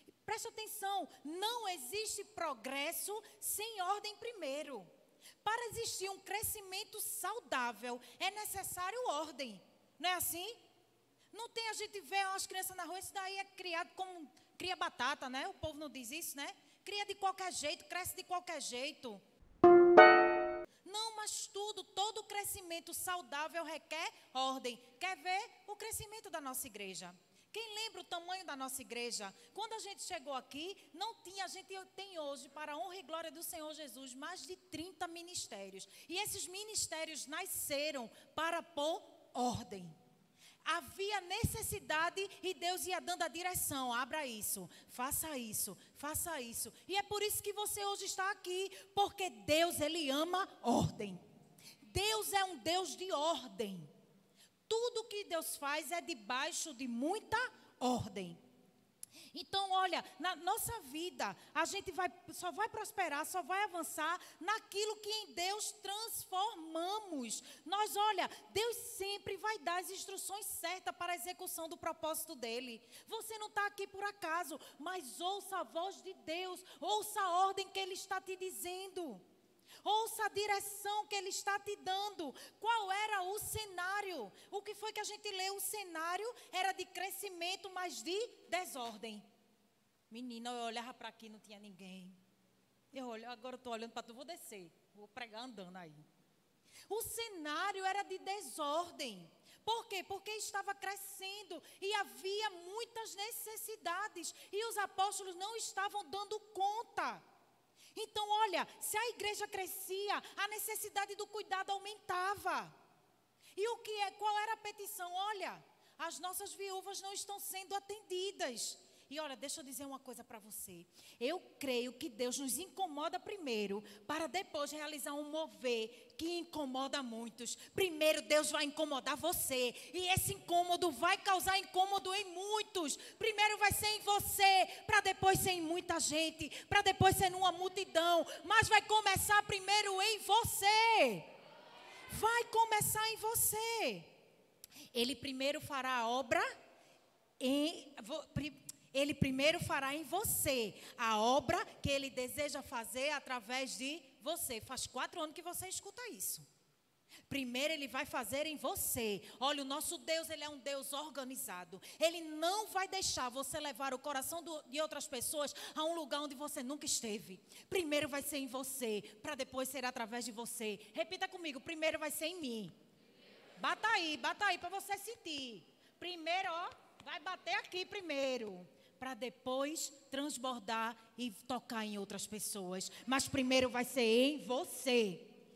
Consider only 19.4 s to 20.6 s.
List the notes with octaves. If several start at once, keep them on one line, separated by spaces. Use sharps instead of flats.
F4
A4 D#5 F#5